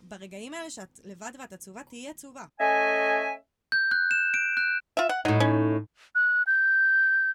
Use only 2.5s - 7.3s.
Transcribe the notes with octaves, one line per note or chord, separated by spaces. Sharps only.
A3 C#4 D#5 E5 G#5
G6
F#6
E7
D7
F#6
F4 E5
F#5
A2 F#3 D#4
C#4
F#6
G6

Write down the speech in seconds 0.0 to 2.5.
ברגעים האלה שאת לבד ואת עצובה, תהיי עצובה.